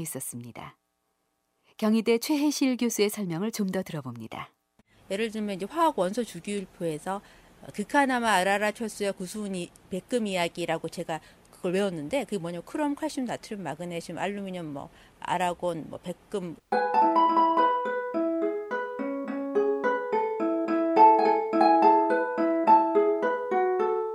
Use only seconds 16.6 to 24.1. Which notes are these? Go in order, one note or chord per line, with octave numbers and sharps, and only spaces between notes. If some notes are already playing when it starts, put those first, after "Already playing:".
B4 G#5
A5
E4
B5
E4
B5
B4 B5
B4
E4
G#4
B4
C#4
C#4
G#4
B4
A4
E4
E4
A4 A5
G#5
A4
E4
G#5
G#4 A5
B4
E4
E4 A5
G#4
B4
F#4
A4